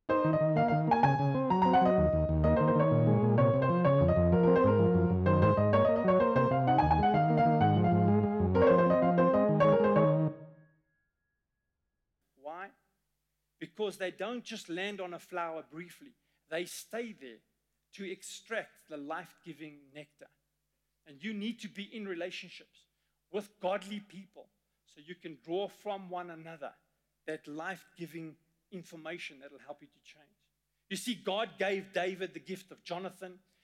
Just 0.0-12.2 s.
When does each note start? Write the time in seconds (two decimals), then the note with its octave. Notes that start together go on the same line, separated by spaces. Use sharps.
0.09 D#4 C5
0.24 D#3
0.33 D#5
0.41 D#3
0.56 A#3 F5
0.68 F5
0.72 D#3
0.87 A#3 G#5
1.03 C#3 G#5
1.19 C#3
1.35 C4
1.50 F#3 A#5
1.62 A#5
1.65 C4
1.73 F#5
1.81 F#3 D#5
1.98 D#2
2.13 D#2
2.29 D#2
2.44 A#3 D#5
2.56 C5
2.60 D#3
2.67 C5
2.75 D#3 C#5
2.91 A#2
3.07 G#3
3.22 A#2
3.38 C3 C#5
3.54 C3
3.62 C5
3.69 F3
3.85 C#3 C#5
4.01 F2
4.08 D#5
4.16 F2
4.32 F3 A#4
4.43 A#4
4.47 C4
4.56 C5
4.64 G#2 A#4
4.79 F3
4.95 F#2
5.10 F#2
5.26 D#3 C5
5.42 G#2 C5
5.57 G#2 D#5
5.73 A#3 C#5
5.85 D#5
5.89 A#3
5.96 D#5
6.04 F#3 C#5
6.20 A#3 C5
6.36 C3 C5
6.51 C3 F5
6.67 D#4 F#5
6.78 G#5
6.82 D#2
6.91 G#5
6.98 G#3 F#5
7.14 D#3 F5
7.30 A#3
7.37 F5
7.45 D#3
7.60 G#2 F#5
7.76 F3
7.84 F5
7.92 G#2
8.08 G#3
8.23 G#3
8.40 F#2
8.55 C4 A#4
8.62 C#5
8.67 C5
8.70 F3
8.78 C5
8.86 C4 D#5
9.02 F3 F5
9.18 C4 C5
9.33 G#3 D#5
9.49 D#3
9.60 C#5
9.64 G#3
9.72 A#4
9.80 G#3 C5
9.96 D#3 C#5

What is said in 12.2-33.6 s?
Why? Because they don't just land on a flower briefly, they stay there to extract the life giving nectar. And you need to be in relationships with godly people so you can draw from one another that life giving information that will help you to change. You see, God gave David the gift of Jonathan